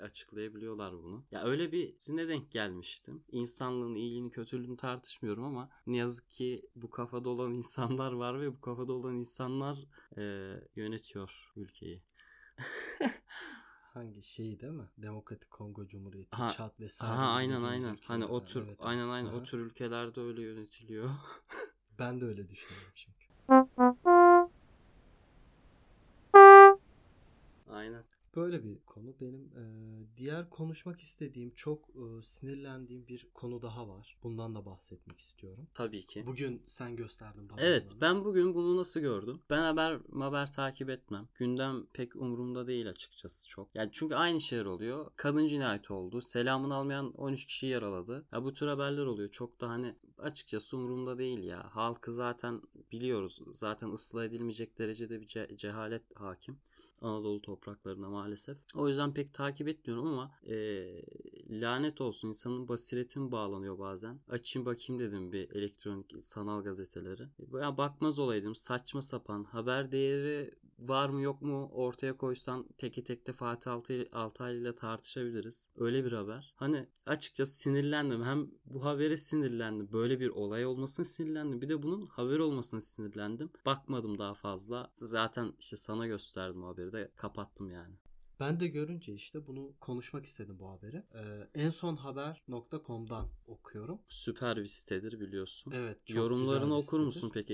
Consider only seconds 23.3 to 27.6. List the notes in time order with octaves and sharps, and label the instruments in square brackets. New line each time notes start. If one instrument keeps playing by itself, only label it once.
[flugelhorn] C4
B3
F4
G4